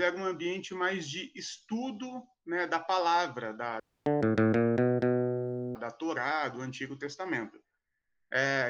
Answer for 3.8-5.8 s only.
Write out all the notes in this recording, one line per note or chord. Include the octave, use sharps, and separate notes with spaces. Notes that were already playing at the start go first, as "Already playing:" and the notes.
D3
A2
A2
A#2
B2
B2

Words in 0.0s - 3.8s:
era um ambiente mais de estudo né, da palavra, da,